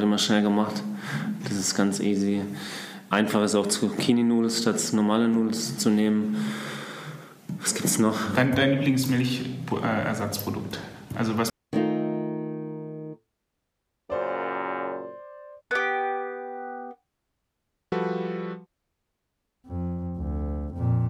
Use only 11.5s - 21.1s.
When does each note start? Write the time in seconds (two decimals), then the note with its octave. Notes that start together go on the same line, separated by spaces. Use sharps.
11.73 D#3 A3 D#4 F4
14.10 F#2 A#2 C#3 C5 D5
15.71 B3 G4
17.92 F3 G3 F#4 A4 B4
19.66 F2
20.17 D2
20.74 F2 A#2